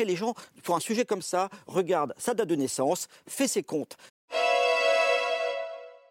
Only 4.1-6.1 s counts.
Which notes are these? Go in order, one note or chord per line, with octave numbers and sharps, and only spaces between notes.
B4 C#5 E5 F5 E6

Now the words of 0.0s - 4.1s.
Les gens, pour un sujet comme ça, regardent sa date de naissance, fait ses comptes.